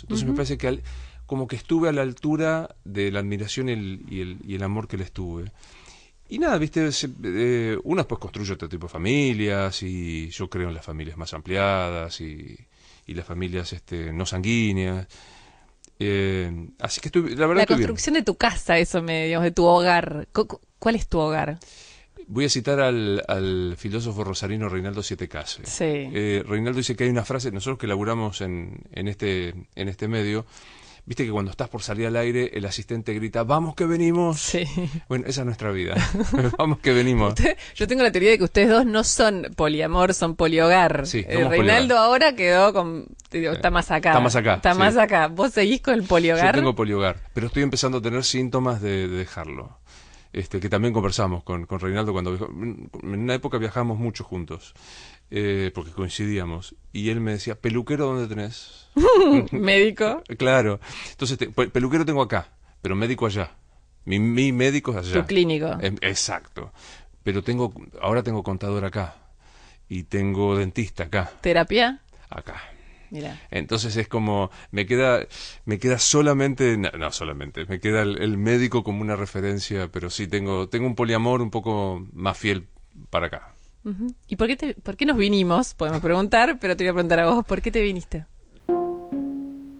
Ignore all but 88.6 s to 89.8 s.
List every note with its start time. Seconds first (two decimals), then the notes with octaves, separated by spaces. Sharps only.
88.69 F4
89.12 C#4